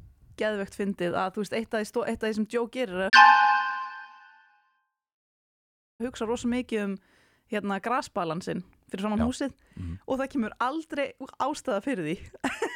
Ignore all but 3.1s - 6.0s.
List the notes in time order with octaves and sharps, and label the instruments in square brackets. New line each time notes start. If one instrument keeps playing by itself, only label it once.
[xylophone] G#5 A5 C6 F#6 G6 A6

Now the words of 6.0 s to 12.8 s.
að hugsa rosa mikið um hérna grasbalansinn fyrir svona Já. húsið Mhm. og það kemur aldrei ástæða fyrir því